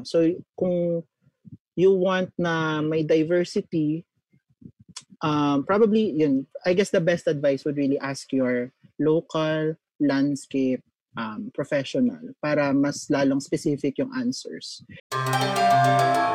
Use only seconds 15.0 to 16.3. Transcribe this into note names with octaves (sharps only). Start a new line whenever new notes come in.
C3
C3
G5
G3
G3 F5
C3
G3
E3
A2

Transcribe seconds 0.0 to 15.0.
So, kung you want na may diversity, um, probably yun, I guess the best advice would really ask your local landscape um, professional para mas lalong specific yung answers.